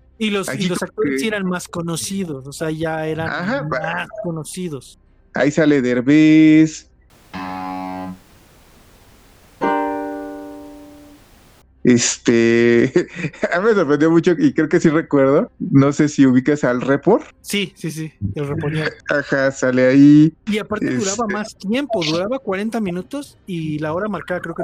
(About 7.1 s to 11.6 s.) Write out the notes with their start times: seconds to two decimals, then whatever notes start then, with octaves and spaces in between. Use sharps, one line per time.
7.35 F#2
9.61 D4 G4 A#4 C5